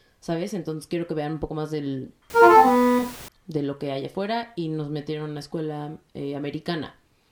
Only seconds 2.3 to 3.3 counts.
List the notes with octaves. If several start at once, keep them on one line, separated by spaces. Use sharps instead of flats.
A#4
F4
A4
C4
B3